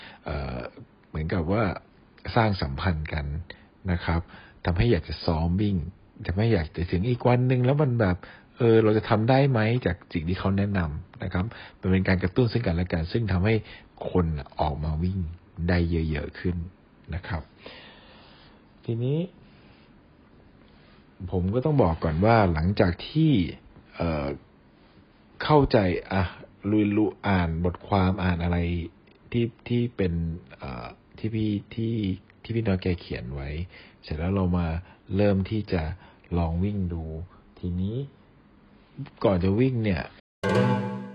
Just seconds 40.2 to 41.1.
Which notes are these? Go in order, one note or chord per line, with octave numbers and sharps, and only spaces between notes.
G2
F2
B2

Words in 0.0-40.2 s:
เอ่อเหมือนกับว่าสร้างสัมพันธ์กันนะครับทำให้อยากจะซ้อมวิ่งจะไม่อยากจะถึงอีกวันหนึ่งแล้วมันแบบเออเราจะทำได้ไหมจากสิ่งที่เขาแนะนำนะครับมันเป็นการกระตุ้นซึ่งกันและกันซึ่งทำให้คนออกมาวิ่งได้เยอะๆขึ้นนะครับทีนี้ผมก็ต้องบอกก่อนว่าหลังจากที่เเข้าใจอะลุยลุอ่านบทความอ่านอะไรที่ที่เป็นที่พี่ที่ที่พี่น้อยแกเขียนไว้เสร็จแล้วเรามาเริ่มที่จะลองวิ่งดูทีนี้ก่อนจะวิ่งเนี่ย